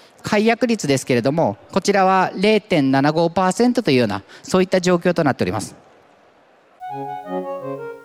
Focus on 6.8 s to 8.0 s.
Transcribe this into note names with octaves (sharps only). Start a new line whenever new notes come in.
F#5
C#3 G#5
F#5
F#3 C#4 D#5
C#5
C#3 C5
A#4